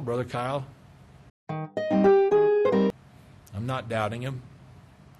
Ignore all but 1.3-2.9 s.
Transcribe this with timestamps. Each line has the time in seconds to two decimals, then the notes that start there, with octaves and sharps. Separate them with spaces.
1.49 D#3
1.77 D#5
1.90 G3 C4 D#4
2.04 G4
2.31 D#3 G#4
2.65 C5
2.72 G3 C4 D#4 A#4